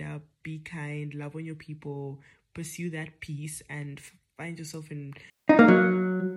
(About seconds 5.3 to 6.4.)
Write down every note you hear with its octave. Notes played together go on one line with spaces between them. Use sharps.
D#4
A#3
F#3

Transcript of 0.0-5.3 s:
up, be kind, love on your people, pursue that peace and find yourself in